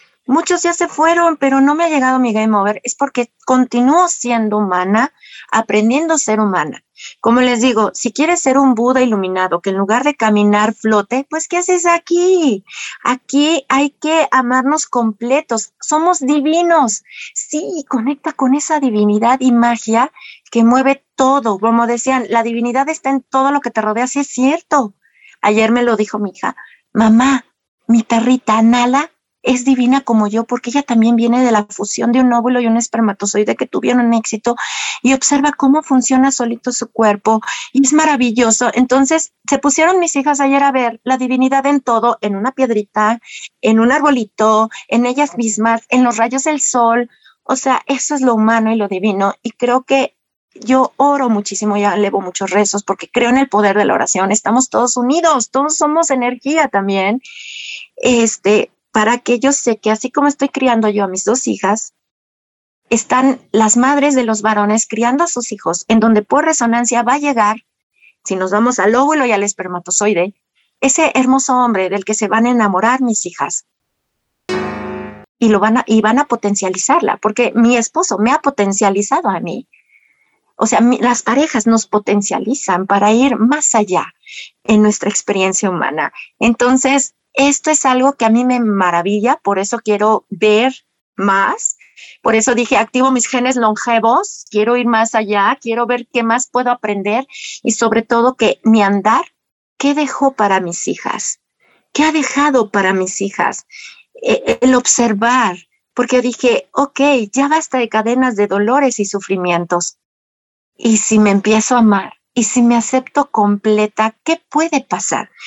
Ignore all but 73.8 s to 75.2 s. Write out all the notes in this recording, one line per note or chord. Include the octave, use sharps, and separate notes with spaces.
D#2 G#2 F#4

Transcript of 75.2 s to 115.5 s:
y lo van a, y van a potencializarla, porque mi esposo me ha potencializado a mí. O sea, las parejas nos potencializan para ir más allá en nuestra experiencia humana. Entonces, esto es algo que a mí me maravilla, por eso quiero ver más. Por eso dije, activo mis genes longevos, quiero ir más allá, quiero ver qué más puedo aprender y sobre todo que mi andar, ¿qué dejó para mis hijas? ¿Qué ha dejado para mis hijas? eh, el observar, porque dije, ok, ya basta de cadenas de dolores y sufrimientos. Y si me empiezo a amar, y si me acepto completa, ¿qué puede pasar?